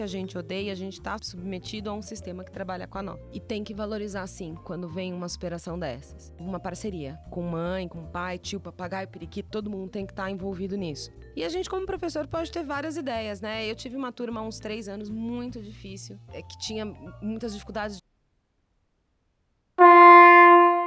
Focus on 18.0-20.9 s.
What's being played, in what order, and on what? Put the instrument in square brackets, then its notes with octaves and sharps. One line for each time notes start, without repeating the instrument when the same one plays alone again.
[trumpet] F4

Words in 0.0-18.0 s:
a gente odeie, a gente tá submetido a um sistema que trabalha com a nota. E tem que valorizar sim quando vem uma superação dessas. Uma parceria com mãe, com pai, tio, papagaio, periquito, todo mundo tem que estar tá envolvido nisso. E a gente como professor pode ter várias ideias, né? Eu tive uma turma há uns três anos muito difícil, é que tinha muitas dificuldades